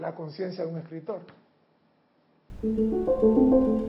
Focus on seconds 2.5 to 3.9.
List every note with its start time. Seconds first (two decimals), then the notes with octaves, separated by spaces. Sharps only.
2.63 A3
2.77 A3
2.92 F#4
3.07 C5
3.22 A3
3.37 C4
3.52 C5
3.67 A3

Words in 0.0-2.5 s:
La conciencia de un escritor.